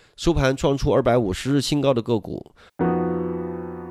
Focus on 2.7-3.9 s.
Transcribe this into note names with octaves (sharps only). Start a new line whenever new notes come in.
F2 F3 B3 D#4 F#4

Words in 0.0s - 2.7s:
收盘创出二百五十日新高的个股，